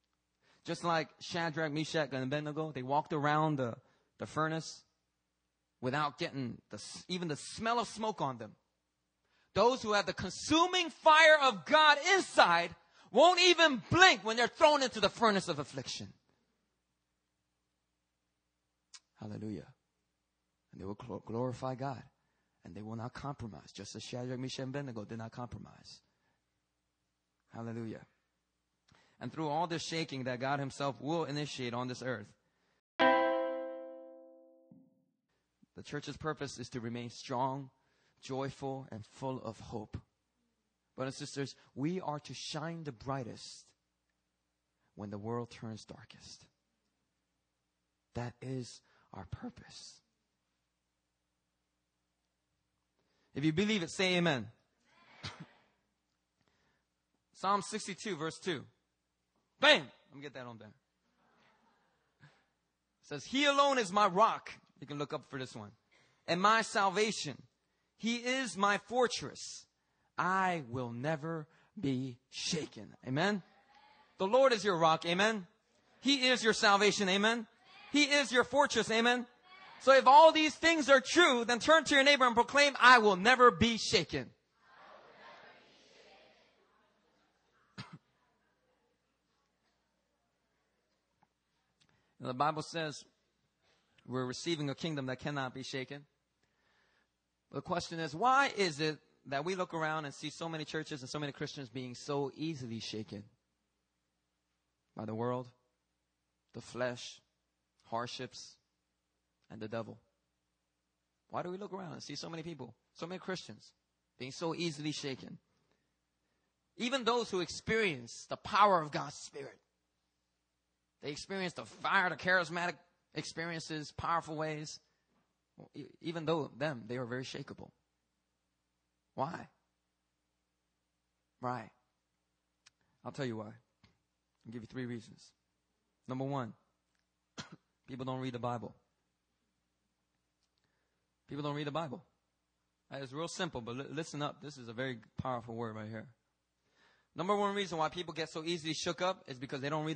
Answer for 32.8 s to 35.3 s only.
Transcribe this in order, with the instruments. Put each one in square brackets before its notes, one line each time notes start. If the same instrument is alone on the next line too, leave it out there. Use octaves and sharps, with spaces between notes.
[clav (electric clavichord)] C4 E4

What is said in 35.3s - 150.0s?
the church's purpose is to remain strong, joyful, and full of hope. Brothers and sisters, we are to shine the brightest when the world turns darkest. That is our purpose. If you believe it, say amen. Psalm 62, verse 2. Bam! Let me get that on there. It says, He alone is my rock. You can look up for this one. And my salvation. He is my fortress. I will never be shaken. Amen. The Lord is your rock. Amen. He is your salvation. Amen. He is your fortress. Amen. So if all these things are true, then turn to your neighbor and proclaim, I will never be shaken. the Bible says we're receiving a kingdom that cannot be shaken. The question is, why is it that we look around and see so many churches and so many Christians being so easily shaken by the world, the flesh, hardships, and the devil. Why do we look around and see so many people, so many Christians being so easily shaken? Even those who experience the power of God's Spirit, they experience the fire, the charismatic experiences, powerful ways. Even though them, they are very shakable. Why? Why? I'll tell you why. I'll give you three reasons. Number one, people don't read the Bible. People don't read the Bible. Uh, it's real simple, but listen up. This is a very powerful word right here. Number one reason why people get so easily shook up is because they don't read